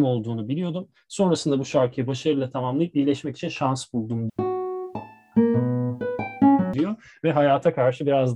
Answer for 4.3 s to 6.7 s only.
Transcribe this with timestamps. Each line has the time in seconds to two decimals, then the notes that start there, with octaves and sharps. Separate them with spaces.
4.39 F#4
4.95 A5
5.36 A#3
5.54 B2
6.01 B4
6.19 G5
6.42 C#4
6.59 F#3